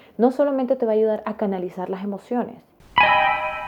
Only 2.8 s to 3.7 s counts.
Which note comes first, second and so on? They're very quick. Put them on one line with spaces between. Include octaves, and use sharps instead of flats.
B5 G#5 D#5 G5 E6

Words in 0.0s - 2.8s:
no solamente te va a ayudar a canalizar las emociones,